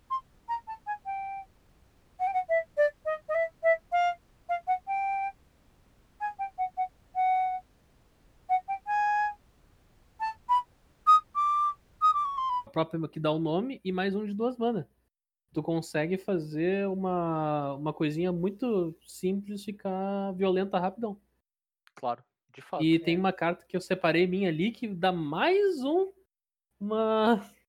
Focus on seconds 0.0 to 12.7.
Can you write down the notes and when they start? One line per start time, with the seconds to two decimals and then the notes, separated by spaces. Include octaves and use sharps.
0.10 C6
0.48 A#5
0.67 A5
0.86 G#5
1.06 G5
2.19 F#5
2.27 G5
2.33 F#5
2.49 E5
2.77 D5
3.05 D#5
3.29 D#5
3.34 E5
3.63 E5
3.92 F5
4.49 F5
4.67 F#5
4.87 G5
6.20 G#5
6.39 G5
6.58 F#5
6.77 F#5
7.15 F#5
8.49 F#5
8.68 G5
8.87 G#5
10.20 A5
10.49 B5
11.07 D#6
11.35 D6
12.02 D#6
12.14 D6
12.25 C#6
12.37 C6
12.49 B5